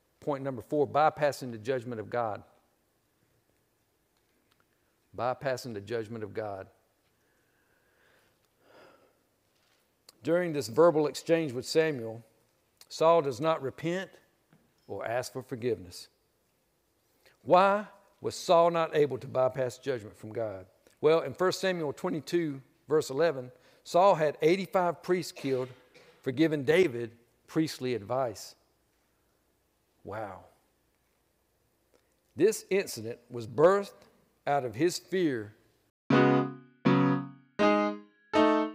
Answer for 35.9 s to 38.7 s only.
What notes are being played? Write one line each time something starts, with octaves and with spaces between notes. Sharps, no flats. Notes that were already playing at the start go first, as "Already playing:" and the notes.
C#3 G#3 B3 F#4
C#3 F#3 B3
G#3 D#4 G#4
A3 D#4 A4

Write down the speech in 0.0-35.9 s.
point number four bypassing the judgment of God. Bypassing the judgment of God. During this verbal exchange with Samuel, Saul does not repent or ask for forgiveness. Why was Saul not able to bypass judgment from God? Well, in 1 Samuel 22, verse 11, Saul had 85 priests killed for giving David priestly advice. Wow. This incident was birthed out of his fear